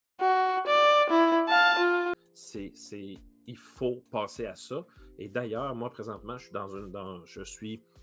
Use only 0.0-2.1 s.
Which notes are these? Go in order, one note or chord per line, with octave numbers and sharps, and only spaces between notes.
F#4
D5
E4
F5 A5
F4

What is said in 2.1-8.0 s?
c'est, il faut passer à ça. Et d'ailleurs, moi, présentement, je suis dans une, dans, je suis,